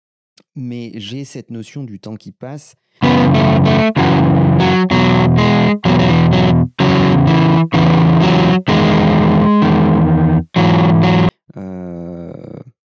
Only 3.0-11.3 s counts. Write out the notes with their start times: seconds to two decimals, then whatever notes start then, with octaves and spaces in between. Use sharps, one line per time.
3.03 F#2 C#3 E3 B3
3.34 A3
3.65 A3
3.96 F#2 C#3 E3 F#3
4.60 F#3
4.91 E2 B2 F#3
5.38 G#3
5.85 E2 B2 F#3
5.99 F#3
6.09 E3
6.33 F#3
6.80 E2 C#3 F#3
7.27 E3
7.74 E2 C#3 E3
8.22 F#3
8.68 E2 D#3 G#3
9.62 E2 D#3
10.56 G#2 E3 F#3
11.03 F#3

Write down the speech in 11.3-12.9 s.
euh,